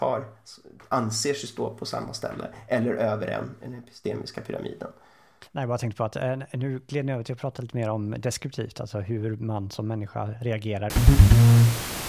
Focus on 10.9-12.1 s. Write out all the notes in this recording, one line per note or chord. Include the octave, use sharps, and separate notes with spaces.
B2
C#3
G2
A#2